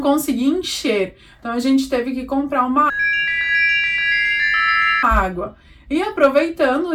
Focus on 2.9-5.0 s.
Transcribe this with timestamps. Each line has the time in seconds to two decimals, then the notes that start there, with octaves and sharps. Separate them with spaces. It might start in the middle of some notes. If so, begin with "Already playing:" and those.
Already playing: G#6
2.99 D7
3.13 F7
3.28 B6
3.41 G#6
3.55 D7
3.69 F7
3.84 B6
3.98 G#6
4.12 C7
4.25 F7
4.40 A6
4.54 E6
4.69 C7
4.82 F7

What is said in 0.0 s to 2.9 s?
consegui encher. Então a gente teve que comprar uma